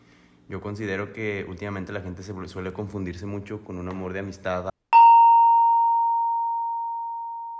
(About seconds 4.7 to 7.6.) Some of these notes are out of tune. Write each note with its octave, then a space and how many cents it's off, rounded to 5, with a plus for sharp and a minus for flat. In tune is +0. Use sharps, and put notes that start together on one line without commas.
A#5 -10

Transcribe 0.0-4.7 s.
Yo considero que últimamente la gente se suele confundirse mucho con un amor de amistad